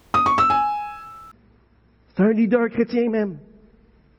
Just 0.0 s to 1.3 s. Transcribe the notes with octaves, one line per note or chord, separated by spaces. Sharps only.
D#6
C#6
E6
G#5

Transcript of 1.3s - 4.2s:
C'est un leader chrétien même.